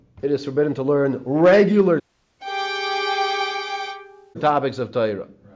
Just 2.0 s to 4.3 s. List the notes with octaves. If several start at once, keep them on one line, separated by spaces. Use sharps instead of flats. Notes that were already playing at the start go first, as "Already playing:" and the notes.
G4 G#4 G5 D6 C#7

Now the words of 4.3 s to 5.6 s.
topics of Torah.